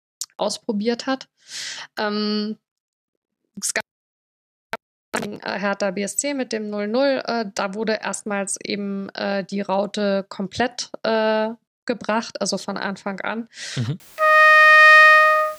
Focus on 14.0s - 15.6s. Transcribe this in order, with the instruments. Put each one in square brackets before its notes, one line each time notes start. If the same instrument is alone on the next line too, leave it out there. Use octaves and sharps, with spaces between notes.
[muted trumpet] D#5